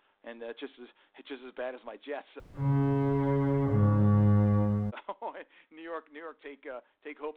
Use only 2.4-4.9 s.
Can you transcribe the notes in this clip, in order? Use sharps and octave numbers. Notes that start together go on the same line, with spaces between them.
C#3
G#2